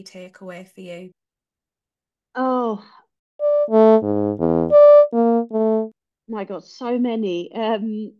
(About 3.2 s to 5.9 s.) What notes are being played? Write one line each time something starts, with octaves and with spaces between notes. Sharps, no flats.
D5
A3
G#2
E2
D5
A#3
A3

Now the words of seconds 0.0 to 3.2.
takeaway for you? Oh